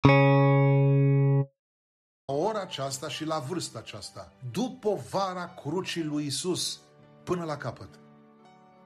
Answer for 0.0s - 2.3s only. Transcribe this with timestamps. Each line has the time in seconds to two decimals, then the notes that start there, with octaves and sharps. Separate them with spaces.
0.05 C#3 C#4